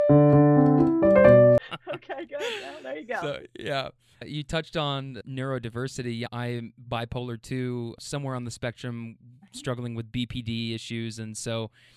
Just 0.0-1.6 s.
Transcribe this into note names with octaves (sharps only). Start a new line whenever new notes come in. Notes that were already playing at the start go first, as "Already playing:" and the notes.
Already playing: D5
D3
D3
C4
E4
G3 D5
C5
B2 D5